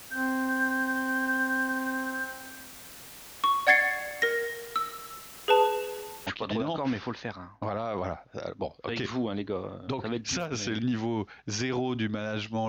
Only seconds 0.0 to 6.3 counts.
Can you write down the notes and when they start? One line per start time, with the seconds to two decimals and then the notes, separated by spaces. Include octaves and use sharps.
0.10 C4 G6
3.44 C#6
3.67 D5 F#5 G#6 A6 C7 C#7
4.22 A#4 A#6
4.76 E6
5.48 G#4 B4 A5